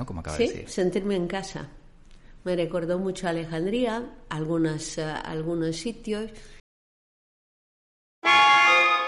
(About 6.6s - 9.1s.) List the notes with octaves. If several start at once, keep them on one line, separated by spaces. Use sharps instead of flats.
F4 G#5 C#6
C5 D#6